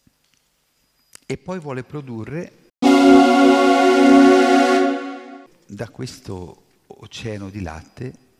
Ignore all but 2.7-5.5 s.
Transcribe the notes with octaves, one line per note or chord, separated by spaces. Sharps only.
B3 C#4 F#4 F5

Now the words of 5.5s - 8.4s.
da questo oceano di latte